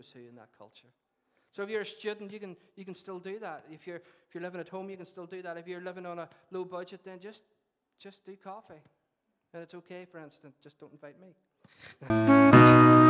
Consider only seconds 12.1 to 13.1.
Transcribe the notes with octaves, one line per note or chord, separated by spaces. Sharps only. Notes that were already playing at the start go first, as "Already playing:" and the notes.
Already playing: A2
C#4
B2 D#4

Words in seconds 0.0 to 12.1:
was who in that culture. So if you're a student, you can, you can still do that. If you're, if you're living at home, you can still do that. If you're living on a low budget, then just just do coffee. And it's okay, for instance, just don't invite me. no,